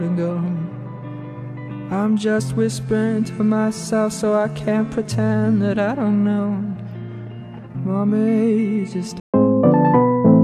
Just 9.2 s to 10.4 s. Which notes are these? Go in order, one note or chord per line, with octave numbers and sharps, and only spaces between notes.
A2 G#3 C4 C5
D3 F3 B3 D5
A5
A5
B2 B3 B5
A2 E3 A3 C4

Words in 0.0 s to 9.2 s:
to go. I'm just whispering to myself so I can't pretend that I don't know. Mommy, just